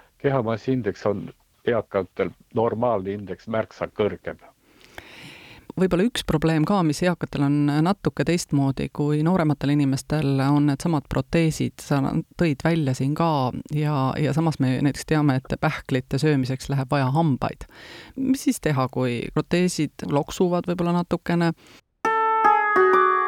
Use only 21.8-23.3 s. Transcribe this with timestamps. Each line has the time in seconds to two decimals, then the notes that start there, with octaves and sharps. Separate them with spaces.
22.05 A4
22.44 G#4
22.76 F#4
22.93 D6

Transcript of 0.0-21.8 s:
kehamassiindeks on eakatel normaalne indeks märksa kõrgem võib-olla üks probleem ka, mis eakatel on natuke teistmoodi kui noorematel inimestel, on needsamad proteesid, sa tõid välja siin ka ja, ja samas me näiteks teame, et pähklite söömiseks läheb vaja hambaid. mis siis teha, kui proteesid loksuvad võib-olla natukene,